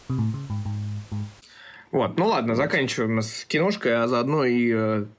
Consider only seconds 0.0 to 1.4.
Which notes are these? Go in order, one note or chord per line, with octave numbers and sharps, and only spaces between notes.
C3
A2
C#3
G#2
G#2
G#2